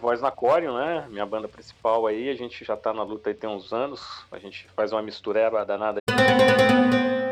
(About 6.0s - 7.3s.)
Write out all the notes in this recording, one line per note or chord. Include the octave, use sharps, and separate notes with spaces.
B3
C4
B3
C4
B3
C4
B3
C4